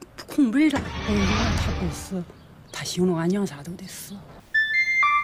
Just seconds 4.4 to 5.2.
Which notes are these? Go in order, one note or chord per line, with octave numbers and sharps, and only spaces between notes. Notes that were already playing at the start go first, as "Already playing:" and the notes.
A6
C7
D6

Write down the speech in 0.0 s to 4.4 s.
空白了。我说他不死，他醒了，俺娘仨都得死。